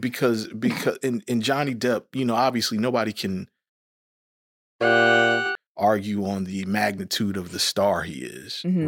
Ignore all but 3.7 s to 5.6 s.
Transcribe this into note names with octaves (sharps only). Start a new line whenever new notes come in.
A#2 G4 F#5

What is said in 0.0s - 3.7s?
because because in, in Johnny Depp, you know, obviously nobody can